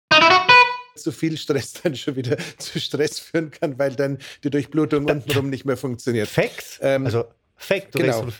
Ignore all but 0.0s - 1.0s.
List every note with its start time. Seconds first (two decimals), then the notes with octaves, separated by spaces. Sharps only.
0.12 D#4
0.21 E4
0.30 F#4
0.49 B4